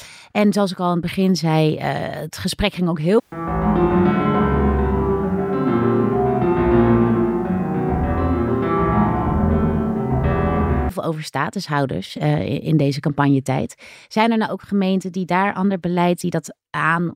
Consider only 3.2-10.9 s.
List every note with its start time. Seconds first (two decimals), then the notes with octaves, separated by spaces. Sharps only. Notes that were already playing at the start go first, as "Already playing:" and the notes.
3.32 E3
3.47 A1
3.62 G#2
3.76 F3
3.91 F#2
4.05 D3
4.20 G#3
4.35 C#2
4.50 B2
4.65 G3
4.79 G2
4.94 E3
5.09 G3
5.23 F#2
5.39 D3
5.53 C4
5.67 A#2
5.83 G3
5.97 G#3
6.11 C2
6.26 B2
6.41 F3
6.57 A#1
6.71 A#2
6.85 A3
7.00 A2
7.16 F3
7.30 F#3
7.45 F#2
7.59 D#3
7.74 B2
7.88 E1
8.03 E2
8.18 C4
8.33 A#2
8.47 G3
8.62 E3
8.77 A#1
8.92 G#2
9.07 D3
9.21 E1
9.36 D#2
9.51 A3
9.66 A2
9.80 F#3
9.96 C3
10.10 E1
10.24 E2
10.39 G#3
10.53 C#2
10.69 B2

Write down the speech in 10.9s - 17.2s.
veel over statushouders uh, in deze campagnetijd. Zijn er nou ook gemeenten die daar ander beleid, die dat aan